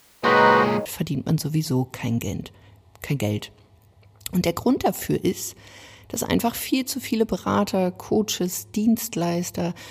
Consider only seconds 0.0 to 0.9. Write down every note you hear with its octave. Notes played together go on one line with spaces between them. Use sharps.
A#2 D#3 F#3 G#3 F#4 B4 C5 D#5